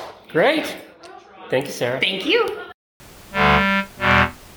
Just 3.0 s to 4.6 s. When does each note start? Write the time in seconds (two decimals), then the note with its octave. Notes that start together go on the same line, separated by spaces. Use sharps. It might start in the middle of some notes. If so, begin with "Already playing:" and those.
3.33 D2 D3 G3
3.99 E2 B2 G3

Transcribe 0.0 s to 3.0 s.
great. Thank you, Sarah. Thank you.